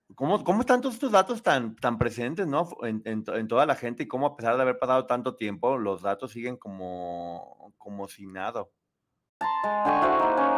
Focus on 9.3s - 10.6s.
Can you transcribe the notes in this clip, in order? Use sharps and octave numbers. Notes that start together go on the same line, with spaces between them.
A5 A#5 C6
G#3
D3 G5 G#5 C#6
E4 F#4 C5 F5
A#3 D#4
C#4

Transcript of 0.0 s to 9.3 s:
¿Cómo, ¿Cómo, están todos estos datos tan, tan presentes ¿no? En, en, toda la gente y cómo a pesar de haber pasado tanto tiempo, los datos siguen como, como si nada?